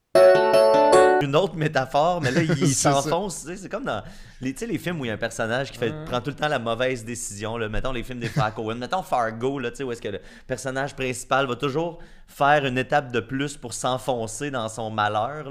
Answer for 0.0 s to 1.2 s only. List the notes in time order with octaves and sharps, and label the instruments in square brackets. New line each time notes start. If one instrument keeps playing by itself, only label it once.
[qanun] F#4 [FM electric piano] C#5 E5
[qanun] A3
[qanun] A3 [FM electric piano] C#5 E5
[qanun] D4
[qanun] F#4 [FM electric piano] A4 C#5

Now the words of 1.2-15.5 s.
une autre métaphore, mais là il s'enfonce. C'est comme dans les, tu sais, les films où il y a un personnage qui fait, prend tout le temps la mauvaise décision. Là. Mettons les films des frères Coen, mettons Fargo, là, tu sais, où est-ce que le personnage principal va toujours faire une étape de plus pour s'enfoncer dans son malheur.